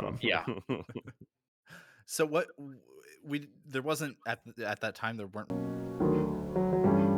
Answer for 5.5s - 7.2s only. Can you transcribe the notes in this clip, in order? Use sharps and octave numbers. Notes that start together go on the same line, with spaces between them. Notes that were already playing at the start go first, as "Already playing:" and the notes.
Already playing: B2 F#3 A#3 C#4
D2 D3 D#3 F#3
F#3
F#3
G2 E3 G3 A3 C#4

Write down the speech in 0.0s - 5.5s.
him. Yeah. So what we there wasn't at at that time there weren't